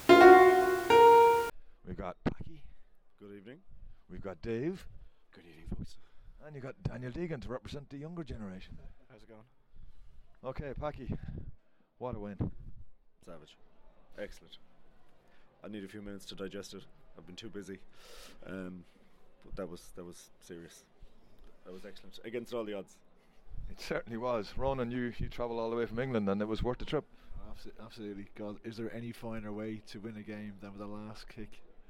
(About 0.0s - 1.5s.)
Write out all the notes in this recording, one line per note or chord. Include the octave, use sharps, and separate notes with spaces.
F4
F#4
A#4